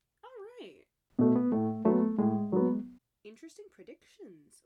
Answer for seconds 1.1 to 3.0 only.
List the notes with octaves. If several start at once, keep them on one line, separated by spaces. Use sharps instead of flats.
B2 A3 B3
B3
A2 A3
F#3 A3 B3
A2 G#3
F#3 B3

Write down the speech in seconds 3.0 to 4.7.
Interesting predictions.